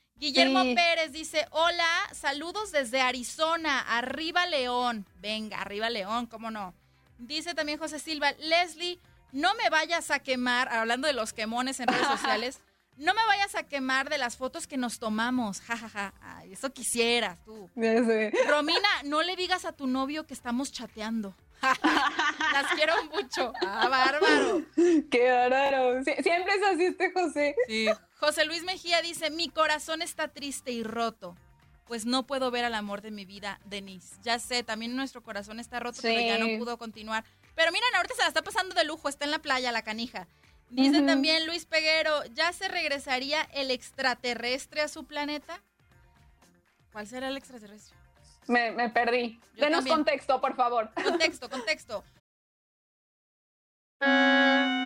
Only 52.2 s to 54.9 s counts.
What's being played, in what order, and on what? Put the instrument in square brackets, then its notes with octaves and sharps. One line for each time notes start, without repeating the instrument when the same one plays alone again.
[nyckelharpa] C4 F#5 [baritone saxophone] C#4